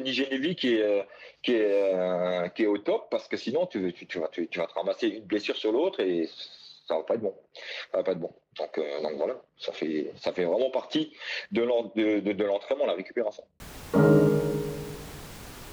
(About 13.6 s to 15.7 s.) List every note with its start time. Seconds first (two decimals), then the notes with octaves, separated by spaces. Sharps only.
13.94 D3 D#3 G#3 C#4 A#4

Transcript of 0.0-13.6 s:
une hygiène de vie qui est qui est euh, qui est au top parce que sinon tu tu, tu vas tu, vas te ramasser une blessure sur l'autre et ça va pas être bon. Ça va pas être bon. Donc euh, donc voilà, ça fait ça fait vraiment partie de de, de, de l'entraînement, la récupération.